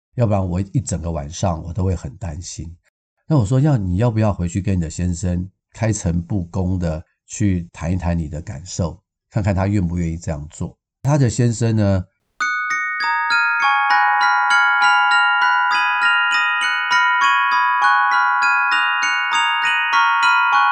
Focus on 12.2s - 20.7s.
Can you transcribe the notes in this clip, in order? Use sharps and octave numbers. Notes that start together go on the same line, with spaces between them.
D#6 F#6 C#7
D#6 A#6 C#7
A#5 D#6 G#6
F6 G#6 D#7
G#5 C#6 G#6 C#7
G#5 B5 F#6 A#6
B5 F6 B6
F6 G#6 C#7 F#7
G#5 B5 F6 B6 F7
F6 A#6 F7
B5 F#6 B6
D#6 G#6 B6 D#7 F#7
F6 A#6 F7
D#6 A#6 D#7 F#7
F#6 C#7 F#7
B5 F6 A#6 C#7 F#7
C#6 G#6 D#7 F#7
B5 D#6 G#6
G#5 C#6 F#6
B5 F6 B6
F6 G#6 D#7
D#6 F#6 A#6 F7
F#6 C#7 F7
A#5 D#6 G#6 C#7 F7
F#6 A#6 D#7 F#7
A#5 C#6 F6 B6
B5 F6 B6 D#7 F#7
G#5 C#6 F#6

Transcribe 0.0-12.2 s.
要不然我一整个晚上我都会很担心。那我说要你要不要回去跟你的先生开诚布公的去谈一谈你的感受，看看他愿不愿意这样做。他的先生呢，